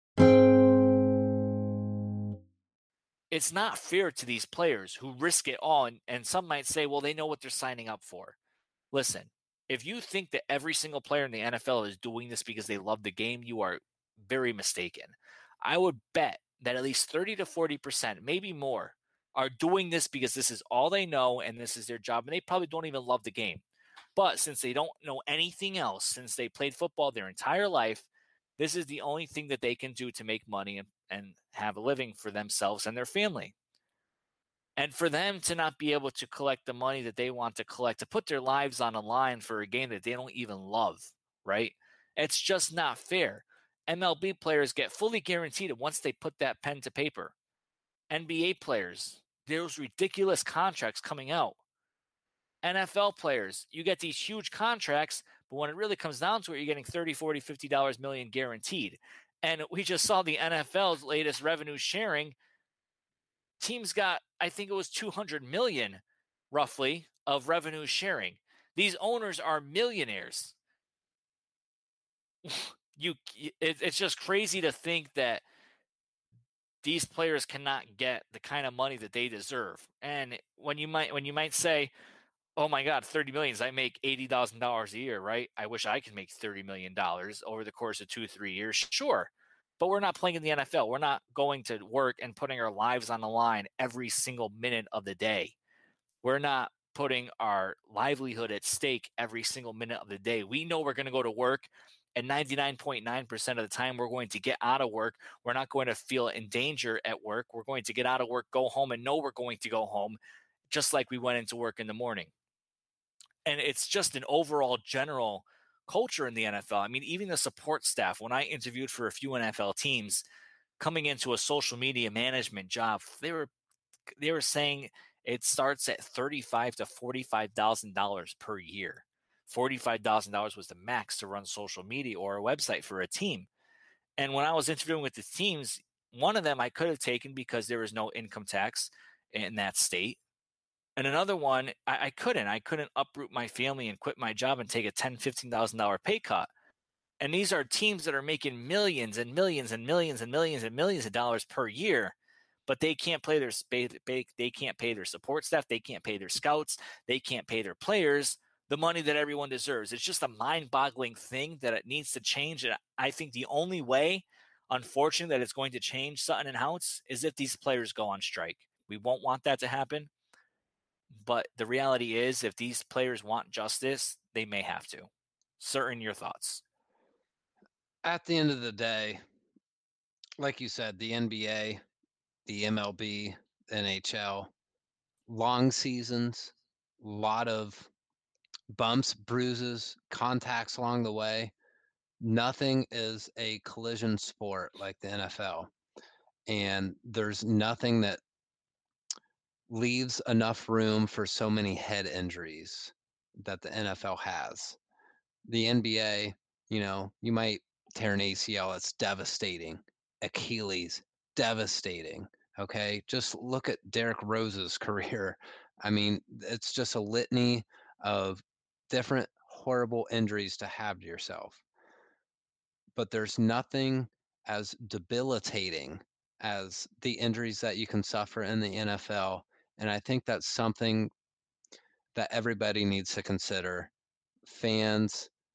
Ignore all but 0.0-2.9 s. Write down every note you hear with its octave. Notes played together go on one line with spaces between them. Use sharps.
G#2 C4 G5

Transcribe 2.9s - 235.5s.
It's not fair to these players who risk it all. And, and some might say, well, they know what they're signing up for. Listen, if you think that every single player in the NFL is doing this because they love the game, you are very mistaken. I would bet that at least 30 to 40%, maybe more, are doing this because this is all they know and this is their job. And they probably don't even love the game. But since they don't know anything else, since they played football their entire life, this is the only thing that they can do to make money and, and have a living for themselves and their family. And for them to not be able to collect the money that they want to collect, to put their lives on a line for a game that they don't even love, right? It's just not fair. MLB players get fully guaranteed once they put that pen to paper. NBA players, there's ridiculous contracts coming out. NFL players, you get these huge contracts, but when it really comes down to it, you're getting 30, 40, 50 dollars million guaranteed. And we just saw the NFL's latest revenue sharing. Teams got, I think it was 200 million roughly of revenue sharing. These owners are millionaires. you it, it's just crazy to think that these players cannot get the kind of money that they deserve. And when you might when you might say, oh my God, thirty millions! I make $80,000 a year, right? I wish I could make $30 million over the course of two, three years. Sure. But we're not playing in the NFL. We're not going to work and putting our lives on the line every single minute of the day. We're not putting our livelihood at stake every single minute of the day. We know we're going to go to work, and 99.9% of the time, we're going to get out of work. We're not going to feel in danger at work. We're going to get out of work, go home, and know we're going to go home, just like we went into work in the morning and it's just an overall general culture in the NFL. I mean, even the support staff, when I interviewed for a few NFL teams coming into a social media management job, they were they were saying it starts at thirty-five to forty-five thousand dollars per year. Forty-five thousand dollars was the max to run social media or a website for a team. And when I was interviewing with the teams, one of them I could have taken because there was no income tax in that state. And another one, I, I, couldn't. I couldn't uproot my family and quit my job and take a ten, fifteen thousand dollar pay cut. And these are teams that are making millions and millions and millions and millions and millions of dollars per year, but they can't play their they can't pay their support staff, they can't pay their scouts, they can't pay their players the money that everyone deserves. It's just a mind-boggling thing that it needs to change. And I think the only way, unfortunately, that it's going to change Sutton and Houts is if these players go on strike. We won't want that to happen. But the reality is, if these players want justice, they may have to. Certain your thoughts. At the end of the day, like you said, the NBA, the MLB, NHL, long seasons, lot of bumps, bruises, contacts along the way. Nothing is a collision sport like the NFL. And there's nothing that leaves enough room for so many head injuries that the NFL has. The NBA, you know, you might tear an ACL, it's devastating. Achilles, devastating. Okay. Just look at Derrick Rose's career. I mean, it's just a litany of different horrible injuries to have to yourself. But there's nothing as debilitating as the injuries that you can suffer in the NFL and I think that's something that everybody needs to consider fans,